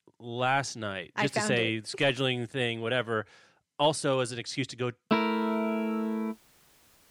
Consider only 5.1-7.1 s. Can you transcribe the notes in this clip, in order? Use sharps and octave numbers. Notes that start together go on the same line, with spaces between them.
A3 E4 A#4